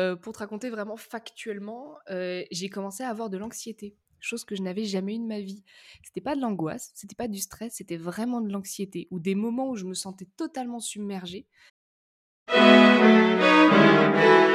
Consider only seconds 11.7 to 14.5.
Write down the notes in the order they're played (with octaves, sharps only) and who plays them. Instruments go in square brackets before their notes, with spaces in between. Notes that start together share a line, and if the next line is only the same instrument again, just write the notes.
[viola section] G#3 B3 F#4 B4 D#5 E5
F#3 A3 A4
D#4 B4 C#5
D3 D#3 G3 G#3 C#4 E4
E3 E4 F#4 A4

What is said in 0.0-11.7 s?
pour te raconter vraiment factuellement, j'ai commencé à avoir de l'anxiété chose que je n'avais jamais eu de ma vie. C'était pas de l'angoisse, c'était pas du stress, c'était vraiment de l'anxiété ou des moments où je me sentais totalement submergée.